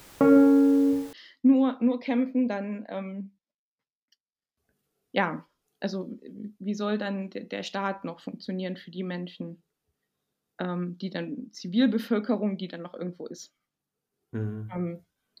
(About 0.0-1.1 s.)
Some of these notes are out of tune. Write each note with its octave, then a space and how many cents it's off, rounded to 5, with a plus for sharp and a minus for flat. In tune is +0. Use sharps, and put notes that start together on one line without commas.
C#4 +0 A#4 -35